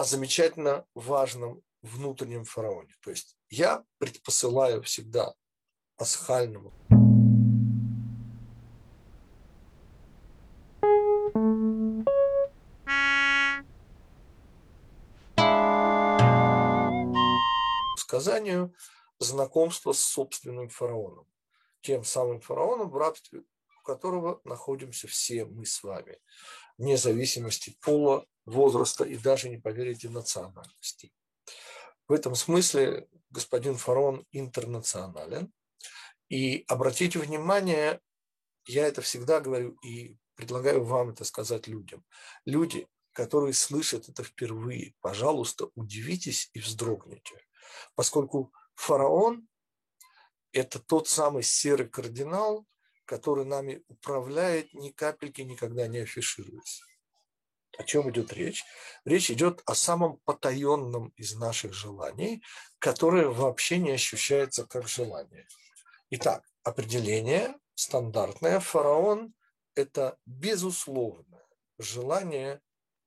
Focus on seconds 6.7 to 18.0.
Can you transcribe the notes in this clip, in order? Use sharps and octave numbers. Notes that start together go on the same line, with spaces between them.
A#2 G#3 B3
G#4
A3
C#5
C#4
G#3 D4 E4 F5
F#2 B2
A#5 C6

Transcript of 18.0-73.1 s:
сказанию знакомство с собственным фараоном, тем самым фараоном, в рабстве которого находимся все мы с вами, вне зависимости пола, возраста и даже, не поверите, национальности. В этом смысле господин фараон интернационален. И обратите внимание, я это всегда говорю и предлагаю вам это сказать людям. Люди, которые слышат это впервые, пожалуйста, удивитесь и вздрогните, поскольку фараон– это тот самый серый кардинал, который нами управляет, ни капельки никогда не афишируясь. О чем идет речь? Речь идет о самом потаенном из наших желаний, которое вообще не ощущается как желание. Итак, определение стандартное. Фараон– это безусловное желание